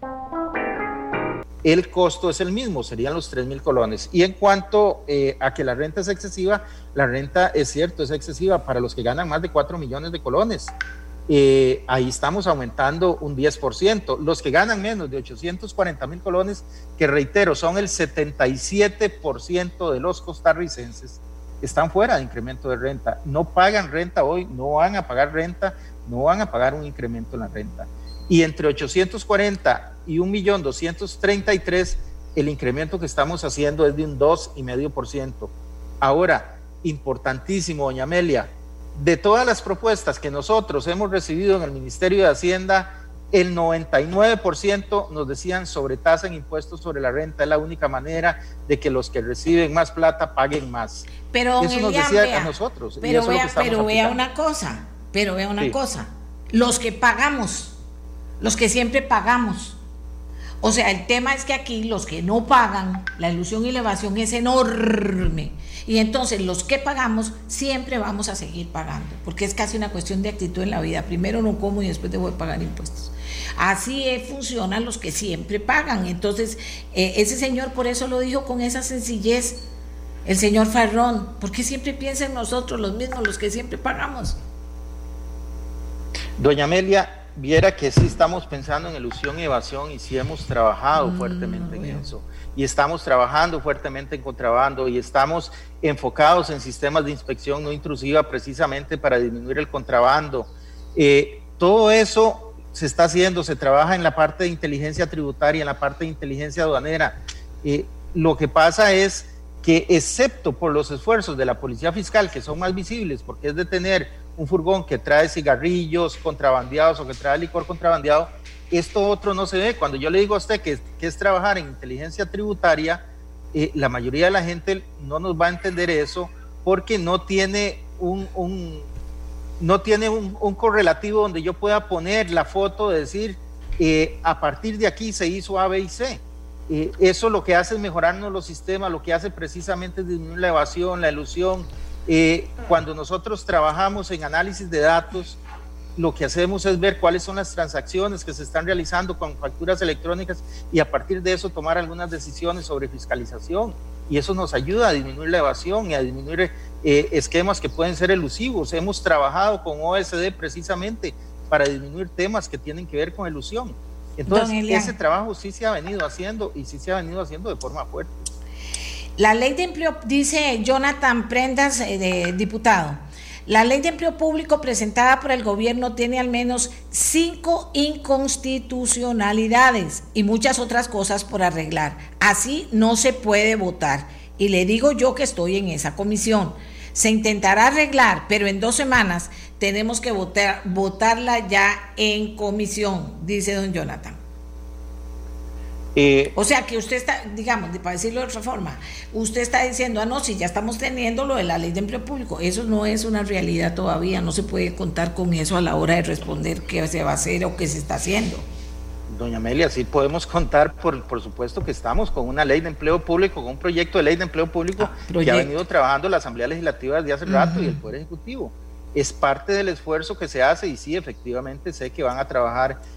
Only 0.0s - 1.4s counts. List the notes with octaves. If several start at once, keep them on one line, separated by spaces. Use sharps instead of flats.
C4
E4 E5
A3 B3 C4 D#4 G4
C#4 G#4
B2 D#3 F3 G#3 G4 A#4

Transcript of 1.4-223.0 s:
el costo es el mismo, serían los 3 mil colones. Y en cuanto eh, a que la renta es excesiva, la renta es cierto, es excesiva para los que ganan más de 4 millones de colones. Eh, ahí estamos aumentando un 10%. Los que ganan menos de 840 mil colones, que reitero, son el 77% de los costarricenses, están fuera de incremento de renta. No pagan renta hoy, no van a pagar renta, no van a pagar un incremento en la renta. Y entre 840 y 1.233.000, el incremento que estamos haciendo es de un 2,5%. Ahora, importantísimo, doña Amelia, de todas las propuestas que nosotros hemos recibido en el Ministerio de Hacienda, el 99% nos decían sobre tasa en impuestos sobre la renta, es la única manera de que los que reciben más plata paguen más. Pero eso nos decía a nosotros. Pero, vea, pero vea una cosa, pero vea una cosa, los que pagamos, los que siempre pagamos, o sea, el tema es que aquí los que no pagan, la ilusión y la evasión es enorme. Y entonces los que pagamos siempre vamos a seguir pagando, porque es casi una cuestión de actitud en la vida. Primero no como y después debo de pagar impuestos. Así funcionan los que siempre pagan. Entonces, eh, ese señor por eso lo dijo con esa sencillez. el señor Farrón? ¿Por qué siempre piensa en nosotros los mismos, los que siempre pagamos? Doña Amelia, viera que sí estamos pensando en ilusión y evasión y sí hemos trabajado mm, fuertemente en eso. Y estamos trabajando fuertemente en contrabando y estamos enfocados en sistemas de inspección no intrusiva precisamente para disminuir el contrabando. Eh, todo eso se está haciendo, se trabaja en la parte de inteligencia tributaria, en la parte de inteligencia aduanera. Eh, lo que pasa es que excepto por los esfuerzos de la policía fiscal, que son más visibles, porque es de tener un furgón que trae cigarrillos contrabandeados o que trae licor contrabandeado, esto otro no se ve. Cuando yo le digo a usted que, es trabajar en inteligencia tributaria, eh, la mayoría de la gente no nos va a entender eso porque no tiene un, no tiene un, correlativo donde yo pueda poner la foto de decir, eh, a partir de aquí se hizo A, B y C. Eh, eso lo que hace es mejorarnos los sistemas, lo que hace precisamente es disminuir la evasión, la ilusión. Eh, cuando nosotros trabajamos en análisis de datos, lo que hacemos es ver cuáles son las transacciones que se están realizando con facturas electrónicas y a partir de eso tomar algunas decisiones sobre fiscalización. Y eso nos ayuda a disminuir la evasión y a disminuir eh, esquemas que pueden ser elusivos. Hemos trabajado con OSD precisamente para disminuir temas que tienen que ver con elusión. Entonces, ese trabajo sí se ha venido haciendo y sí se ha venido haciendo de forma fuerte. La ley de empleo, dice Jonathan Prendas, eh, diputado, la ley de empleo público presentada por el gobierno tiene al menos cinco inconstitucionalidades y muchas otras cosas por arreglar. Así no se puede votar. Y le digo yo que estoy en esa comisión. Se intentará arreglar, pero en dos semanas tenemos que votar, votarla ya en comisión, dice don Jonathan. Eh, o sea que usted está, digamos, para decirlo de otra forma, usted está diciendo, ah, no, si ya estamos teniendo lo de la ley de empleo público, eso no es una realidad todavía, no se puede contar con eso a la hora de responder qué se va a hacer o qué se está haciendo. Doña Amelia, sí podemos contar, por, por supuesto que estamos con una ley de empleo público, con un proyecto de ley de empleo público ah, que ha venido trabajando la Asamblea Legislativa desde hace rato y el Poder Ejecutivo. Es parte del esfuerzo que se hace y sí, efectivamente sé que van a trabajar